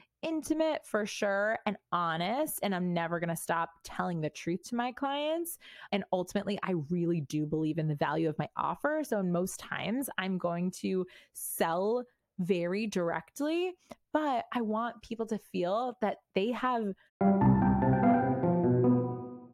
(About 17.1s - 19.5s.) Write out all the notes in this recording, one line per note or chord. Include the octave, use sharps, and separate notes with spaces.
G3 F5
C2 A5
C2 G5
C3 A5
G5
B3 F5
G5
C3
F3
B2
B3